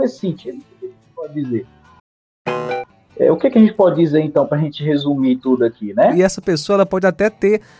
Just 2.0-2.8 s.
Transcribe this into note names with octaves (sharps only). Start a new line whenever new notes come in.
D#2 B2 G#5 C6
B4 G5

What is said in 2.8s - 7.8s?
É, o que, que a gente pode dizer então para a gente resumir tudo aqui, né? E essa pessoa ela pode até ter